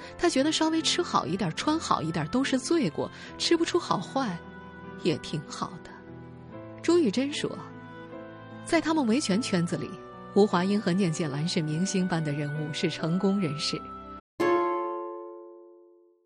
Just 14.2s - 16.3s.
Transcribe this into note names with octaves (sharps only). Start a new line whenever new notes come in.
F4 A4 C#5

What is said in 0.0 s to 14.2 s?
他觉得稍微吃好一点、穿好一点都是罪过，吃不出好坏，也挺好的。朱玉珍说，在他们维权圈子里，吴华英和念建兰是明星般的人物，是成功人士。